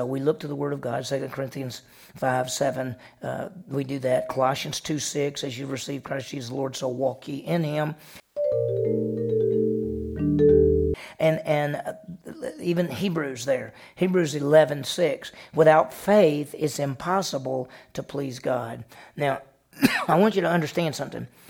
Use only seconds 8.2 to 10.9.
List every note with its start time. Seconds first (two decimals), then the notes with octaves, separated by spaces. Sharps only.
8.37 D5
8.44 C5
8.52 A#2 A#4
8.69 G4
8.77 A4
8.85 A3 D#4 A#4
9.17 A#2 A#4
9.29 A4
9.41 G4
9.51 A3 D#4 A4
9.83 D#2
10.16 D#3 G3 D4
10.39 A4
10.49 D#2 G4